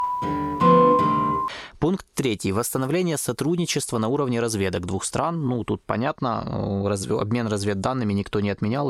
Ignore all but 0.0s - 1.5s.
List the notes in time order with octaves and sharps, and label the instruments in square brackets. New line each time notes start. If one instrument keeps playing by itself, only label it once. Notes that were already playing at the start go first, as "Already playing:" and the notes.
Already playing: [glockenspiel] B5
[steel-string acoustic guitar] D#2 D3 G3
[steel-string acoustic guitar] D2 D3 F3 B3 D4 [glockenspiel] C6
[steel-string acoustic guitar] D2 C3 D#3 G3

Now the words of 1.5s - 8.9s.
Пункт третий. Восстановление сотрудничества на уровне разведок двух стран. Ну, тут понятно, э, обмен разведданными никто не отменял.